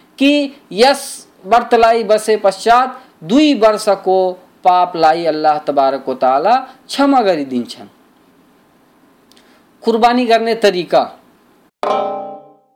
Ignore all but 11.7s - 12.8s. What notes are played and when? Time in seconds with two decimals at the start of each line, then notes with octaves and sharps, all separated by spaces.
11.83 D3
11.87 G#3
11.90 C4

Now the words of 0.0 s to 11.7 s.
कि यस व्रतलाई बसे पश्चात दुई वर्षको पापलाई अल्लाह तबारक ताला क्षमा गरिदिन्छन्। कुर्बानी गर्ने तरिका।